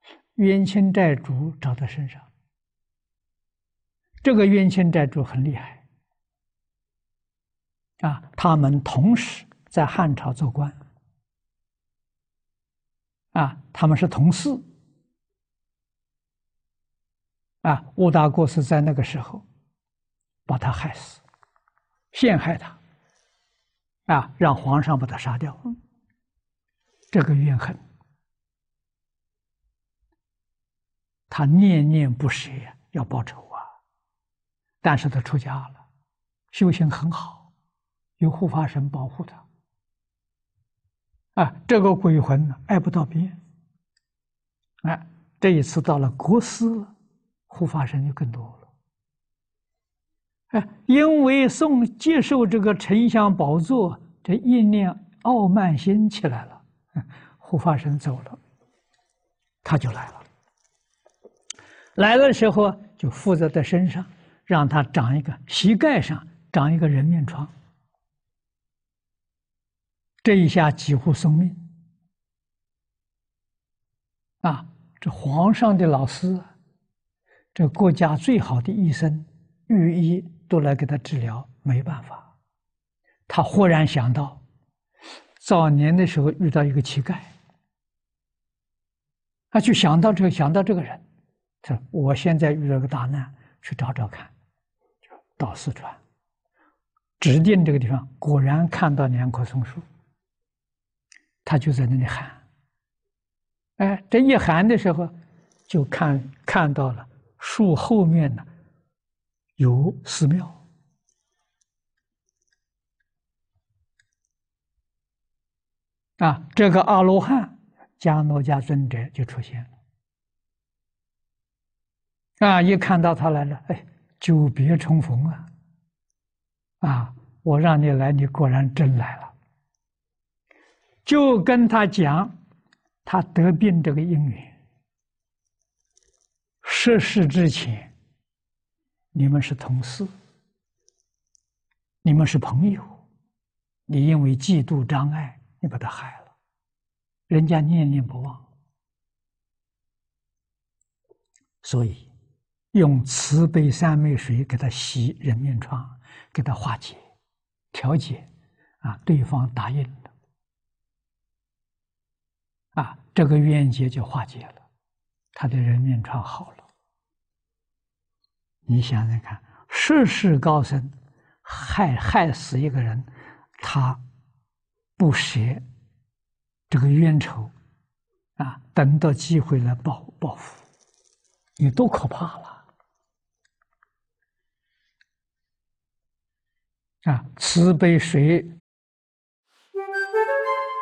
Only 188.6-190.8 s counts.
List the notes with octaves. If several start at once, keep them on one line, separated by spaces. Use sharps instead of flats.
G4
G6
A4
C#5
C6
C6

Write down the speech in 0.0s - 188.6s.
冤亲债主找到身上。这个冤亲债主很厉害啊！他们同时在汉朝做官啊，他们是同事啊。乌大过是在那个时候把他害死，陷害他啊，让皇上把他杀掉。这个怨恨，他念念不舍呀，要报仇。但是他出家了，修行很好，有护法神保护他。啊，这个鬼魂呢，爱不到边。哎，这一次到了国师，护法神就更多了。哎，因为送接受这个丞相宝座，这一念傲慢心起来了，护法神走了，他就来了。来的时候就附在他身上。让他长一个膝盖上长一个人面疮，这一下几乎送命啊！这皇上的老师，这国家最好的医生、御医都来给他治疗，没办法。他忽然想到，早年的时候遇到一个乞丐，他就想到这个，想到这个人，他说：“我现在遇到个大难，去找找看。”到四川，指定这个地方，果然看到两棵松树，他就在那里喊。哎，这一喊的时候，就看看到了树后面呢有寺庙，啊，这个阿罗汉迦诺迦尊者就出现了，啊，一看到他来了，哎。久别重逢啊！啊，我让你来，你果然真来了。就跟他讲，他得病这个因缘，涉世之前，你们是同事，你们是朋友，你因为嫉妒障碍，你把他害了，人家念念不忘，所以。用慈悲三昧水给他洗人面疮，给他化解、调解，啊，对方答应了，啊，这个冤结就化解了，他的人面疮好了。你想想看，世世高僧害害死一个人，他不舍这个冤仇，啊，等到机会来报报复，你多可怕了！啊，慈悲水